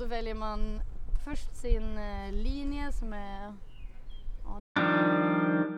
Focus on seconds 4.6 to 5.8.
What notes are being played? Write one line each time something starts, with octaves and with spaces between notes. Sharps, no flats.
D#3 F3 G3 D4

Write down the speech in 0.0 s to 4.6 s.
då väljer man först sin linje som är, ja